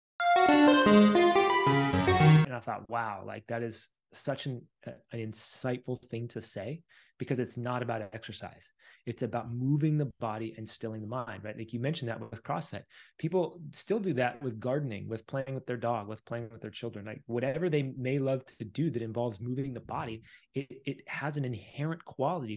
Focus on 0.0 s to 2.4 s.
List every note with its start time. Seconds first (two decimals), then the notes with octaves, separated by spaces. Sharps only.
0.20 F5
0.36 F#4
0.48 D4
0.68 C5
0.86 G#3
1.15 F4
1.36 G4
1.50 B5
1.67 C#3
1.93 F#2
2.08 F#4
2.20 D#3